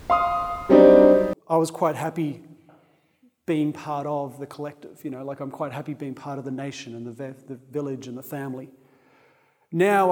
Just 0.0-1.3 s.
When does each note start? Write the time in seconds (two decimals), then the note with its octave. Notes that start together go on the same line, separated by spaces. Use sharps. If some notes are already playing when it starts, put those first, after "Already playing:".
0.10 F5 C6 D#6
0.69 F#3 G3 C4 D4 D#4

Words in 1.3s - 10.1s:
I was quite happy being part of the collective, you know, like I'm quite happy being part of the nation and the, the village and the family. Now